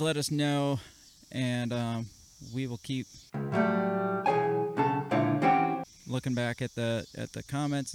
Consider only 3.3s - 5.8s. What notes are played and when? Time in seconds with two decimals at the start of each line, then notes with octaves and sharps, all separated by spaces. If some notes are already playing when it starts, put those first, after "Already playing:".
3.34 C#2
3.52 A2 F#3 G3 A3
4.26 B1 E3 G#4 C#5 G#5
4.77 B1 C#3 A4
5.11 C#2 A#2 D3 E4 C#5 F5
5.42 E3 C4 C#4 F#4 G4